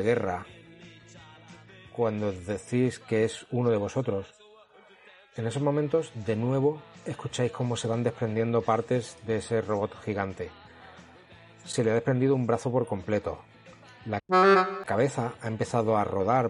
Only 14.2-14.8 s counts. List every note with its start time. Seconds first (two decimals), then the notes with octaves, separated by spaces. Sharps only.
14.32 F#3
14.43 G3
14.55 F#3